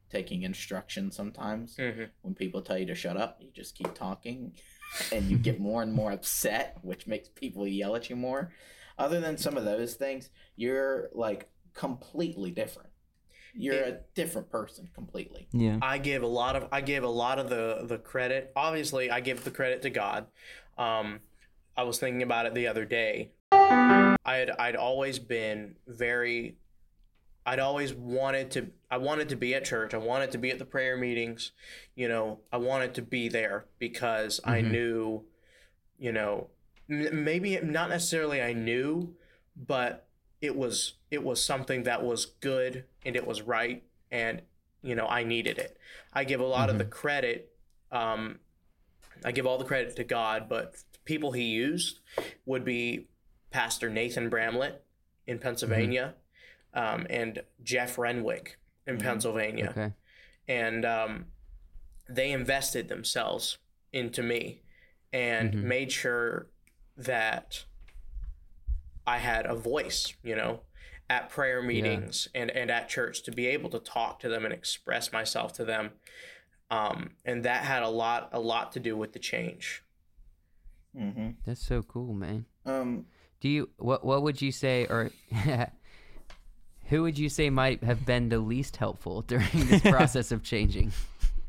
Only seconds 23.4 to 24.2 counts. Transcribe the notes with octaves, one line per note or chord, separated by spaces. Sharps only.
G4
B3
G3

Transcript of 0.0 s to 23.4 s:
taking instruction sometimes when people tell you to shut up you just keep talking and you get more and more upset which makes people yell at you more other than some of those things you're like completely different you're a different person completely Yeah. I give a lot of I give a lot of the the credit. Obviously, I give the credit to God. Um, I was thinking about it the other day.